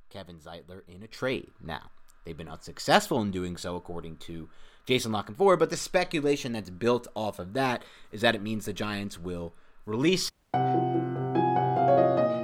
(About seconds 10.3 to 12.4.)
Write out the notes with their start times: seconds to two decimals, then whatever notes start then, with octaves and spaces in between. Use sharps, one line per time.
10.54 C3 F#5
10.74 F3
10.95 F3
11.16 C3
11.35 F3 G#5
11.56 C3 F#5
11.76 C3 F5
11.88 C#5
11.97 F3 D#5
12.17 A#2 D#5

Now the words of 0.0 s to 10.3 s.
Kevin Zeitler in a trade. Now, they've been unsuccessful in doing so, according to Jason La Canfora, but the speculation that's built off of that is that it means the Giants will release